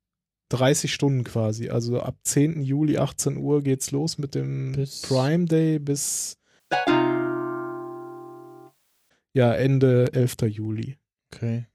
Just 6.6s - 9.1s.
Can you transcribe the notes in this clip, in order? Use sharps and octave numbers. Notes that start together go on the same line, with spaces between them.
B4 C#5 F#5 G#5
C3 D#4 F4 F5